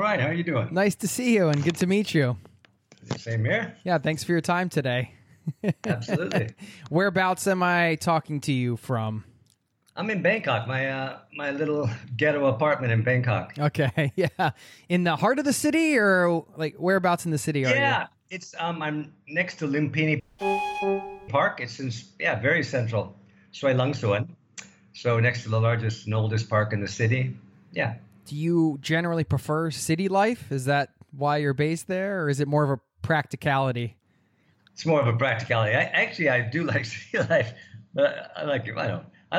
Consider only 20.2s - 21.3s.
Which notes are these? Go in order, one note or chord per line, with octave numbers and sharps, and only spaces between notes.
G3 G#5
G3